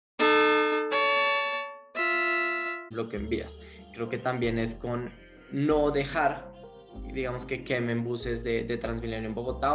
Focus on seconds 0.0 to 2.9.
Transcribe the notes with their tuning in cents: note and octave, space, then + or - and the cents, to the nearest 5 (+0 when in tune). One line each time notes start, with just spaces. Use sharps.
D#4 -35 A4 +0
C#5 +30 A5 +0
F4 -5 E5 +0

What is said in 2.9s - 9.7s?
bloque en vías. Creo que también es con no dejar, digamos, que quemen buses de, de Transmilenio en Bogotá